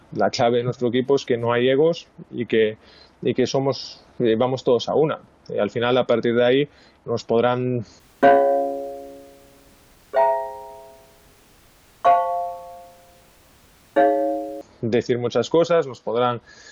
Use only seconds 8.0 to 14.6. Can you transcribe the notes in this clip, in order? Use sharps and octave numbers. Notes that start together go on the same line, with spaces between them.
C#4 F4 G#4 C#5 F5
G#4 C5 E5 G5 A#5
C5 F5 A5 C#6
D#4 G#4 C#5 F5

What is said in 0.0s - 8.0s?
La clave de nuestro equipo es que no hay egos y que, y que somos, eh, vamos todos a una. al final, a partir de ahí, nos podrán